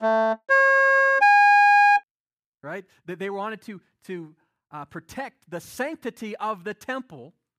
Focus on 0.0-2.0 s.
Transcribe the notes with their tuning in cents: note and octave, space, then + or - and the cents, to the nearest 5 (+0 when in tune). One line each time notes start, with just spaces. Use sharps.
A3 +15
C#5 -40
G#5 -25